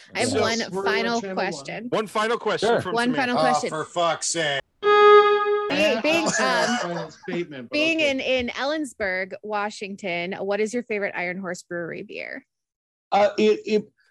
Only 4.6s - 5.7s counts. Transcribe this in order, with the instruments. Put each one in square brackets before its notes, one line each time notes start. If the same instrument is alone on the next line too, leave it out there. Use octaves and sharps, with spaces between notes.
[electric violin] G#4